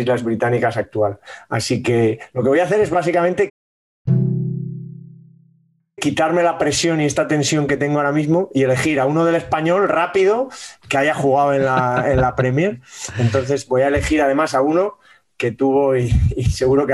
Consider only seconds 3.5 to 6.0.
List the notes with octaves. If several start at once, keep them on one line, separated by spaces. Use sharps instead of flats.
C3 E3 F#3 G3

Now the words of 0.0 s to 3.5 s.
Islas Británicas actual. Así que lo que voy a hacer es básicamente